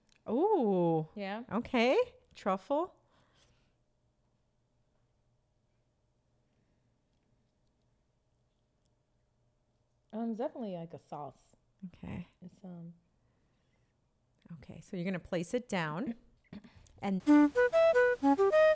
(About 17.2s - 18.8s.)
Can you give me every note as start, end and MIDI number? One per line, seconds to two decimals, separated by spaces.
17.27 17.44 62
17.56 17.66 71
17.73 17.91 76
17.94 18.13 71
18.22 18.33 61
18.38 18.49 67
18.52 18.72 75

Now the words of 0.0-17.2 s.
Ooh. Yeah. Okay. Truffle. Um, it's definitely like a sauce. Okay. It's um. Okay. So you're going to place it down and